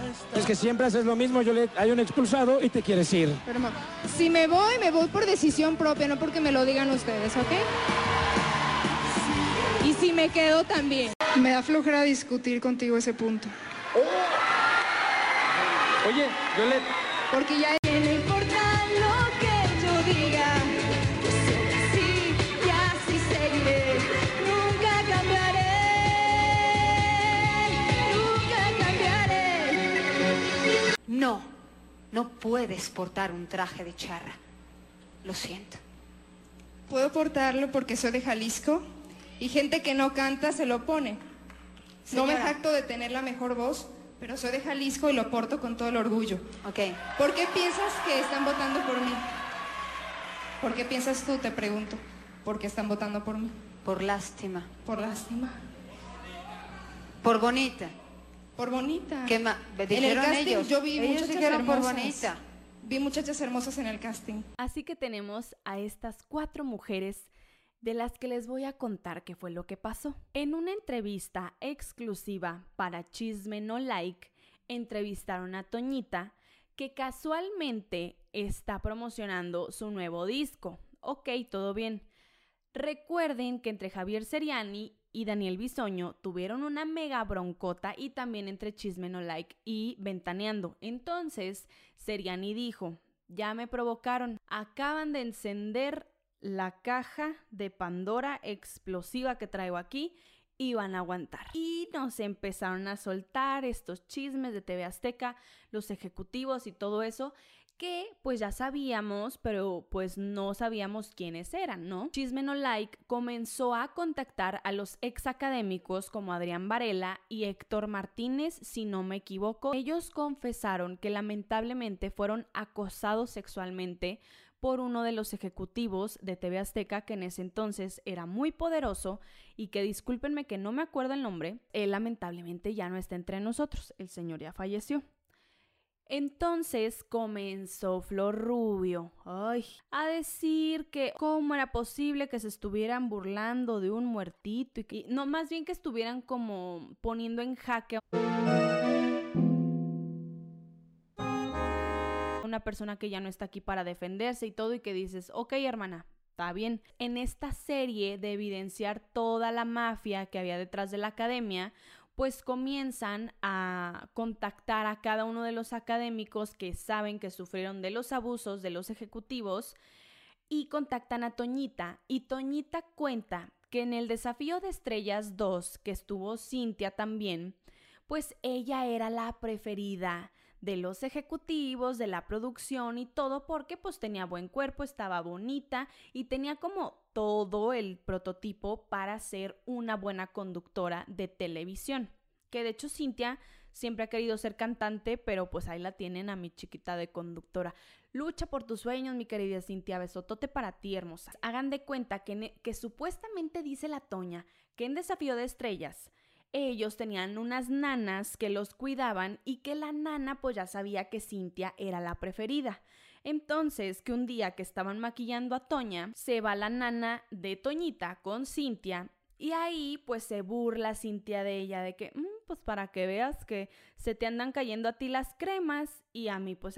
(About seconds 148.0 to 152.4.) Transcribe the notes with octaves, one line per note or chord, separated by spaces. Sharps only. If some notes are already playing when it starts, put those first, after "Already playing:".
F3 A#3 A4
E3 D#5 F#5 E7
B3 E4 D5
E3 G#3 B3 C4 F4
C4 G#4 D#6
D2 C4 D#4 G#4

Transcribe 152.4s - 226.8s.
una persona que ya no está aquí para defenderse y todo y que dices, ok hermana, está bien. En esta serie de evidenciar toda la mafia que había detrás de la academia, pues comienzan a contactar a cada uno de los académicos que saben que sufrieron de los abusos de los ejecutivos y contactan a Toñita y Toñita cuenta que en el desafío de estrellas 2 que estuvo Cintia también, pues ella era la preferida de los ejecutivos, de la producción y todo porque pues tenía buen cuerpo, estaba bonita y tenía como todo el prototipo para ser una buena conductora de televisión. Que de hecho Cintia siempre ha querido ser cantante, pero pues ahí la tienen a mi chiquita de conductora. Lucha por tus sueños, mi querida Cintia, besotote para ti, hermosa. Hagan de cuenta que, que supuestamente dice la Toña que en Desafío de Estrellas ellos tenían unas nanas que los cuidaban y que la nana pues ya sabía que Cintia era la preferida. Entonces, que un día que estaban maquillando a Toña, se va la nana de Toñita con Cintia y ahí pues se burla Cintia de ella, de que, mm, pues para que veas que se te andan cayendo a ti las cremas y a mí pues